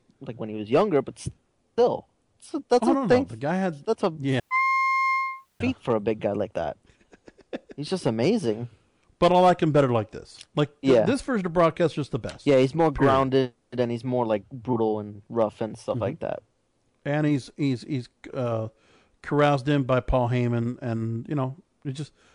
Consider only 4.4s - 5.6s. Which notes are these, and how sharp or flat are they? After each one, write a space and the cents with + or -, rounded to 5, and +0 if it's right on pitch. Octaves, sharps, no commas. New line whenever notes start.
C6 +30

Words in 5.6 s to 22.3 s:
feat for a big guy like that. He's just amazing. But I like him better like this. Like th- Yeah. this version of Brock is just the best. Yeah, he's more Period. grounded and he's more like brutal and rough and stuff Mm-hmm. like that. and he's he's he's uh, caroused in by Paul Heyman, and you know, it just